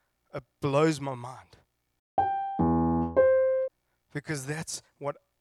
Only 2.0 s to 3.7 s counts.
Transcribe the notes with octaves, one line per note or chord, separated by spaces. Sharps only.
G5
E2
C5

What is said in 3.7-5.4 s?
because that's what